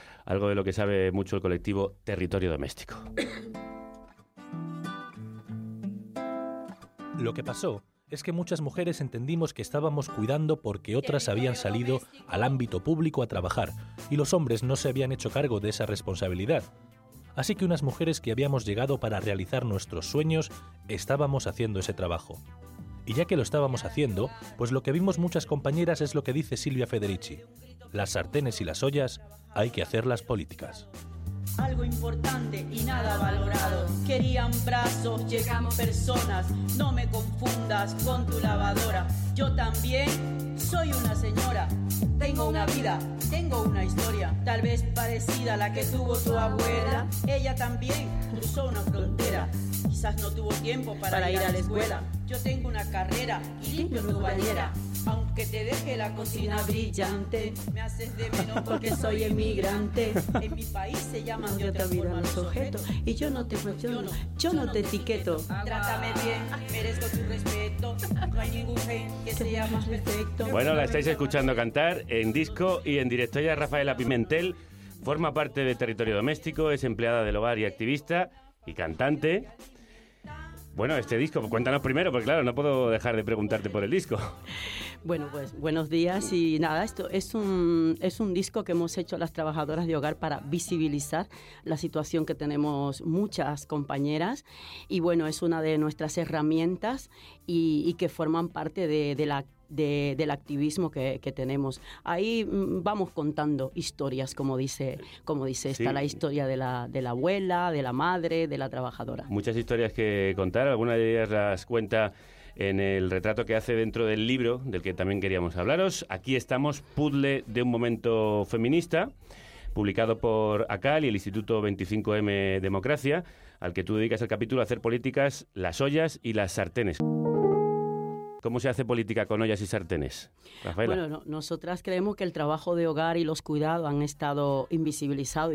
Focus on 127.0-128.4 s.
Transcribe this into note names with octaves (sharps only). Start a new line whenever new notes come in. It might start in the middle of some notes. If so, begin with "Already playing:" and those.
Already playing: D#3 A#3
A#4
G#4
G4
G#4